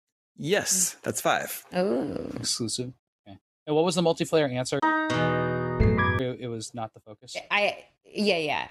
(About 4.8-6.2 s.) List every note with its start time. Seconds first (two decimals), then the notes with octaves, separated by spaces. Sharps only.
4.82 D#4 A#5
5.10 E2 B2
5.80 F#2 A2 A3 C7
5.98 B5 D6 G#6